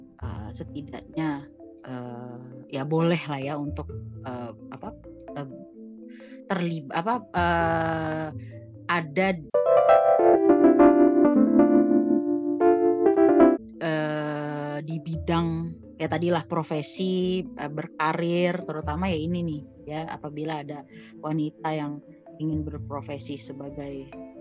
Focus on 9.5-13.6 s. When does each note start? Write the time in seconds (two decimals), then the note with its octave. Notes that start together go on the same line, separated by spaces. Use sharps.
9.54 B4 D5
9.66 C5 E5
9.77 D5 F5
9.89 E5 G5
10.19 F4 A4
10.33 E4 G4
10.49 D4 F4
10.64 C4 E4
10.79 D4 F4
11.25 B3 D4
11.36 A3 C4
11.47 C4 E4
11.59 D4 F4
12.60 F4 A4
13.06 E4 G4
13.17 E4 G4
13.29 D4 F4
13.40 C4 E4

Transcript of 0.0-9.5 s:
uh, setidaknya uh, ya boleh lah ya untuk uh, apa uh, terlibat apa uh, ada